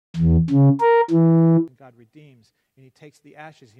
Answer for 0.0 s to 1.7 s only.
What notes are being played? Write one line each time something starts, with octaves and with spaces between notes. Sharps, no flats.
E2
C#3
A#4
E3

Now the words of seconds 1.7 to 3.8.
and God redeems, and He takes the ashes, He